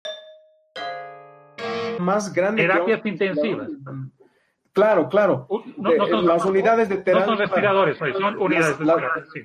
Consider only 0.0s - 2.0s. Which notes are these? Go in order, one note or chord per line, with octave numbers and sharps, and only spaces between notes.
D#5
D3 G#4 C5 F5
F3 A3 A#3 C#5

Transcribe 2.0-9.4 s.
Más grande. Terapias intensivas. Claro, claro. las unidades de terapia. No son respiradores, son unidades de terapia.